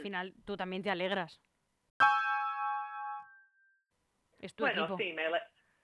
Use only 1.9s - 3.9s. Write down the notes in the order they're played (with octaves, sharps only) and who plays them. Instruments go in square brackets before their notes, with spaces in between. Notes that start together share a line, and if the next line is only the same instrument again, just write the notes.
[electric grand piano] G#5 C#6 E6 G6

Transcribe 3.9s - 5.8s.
Es tu bueno, sí,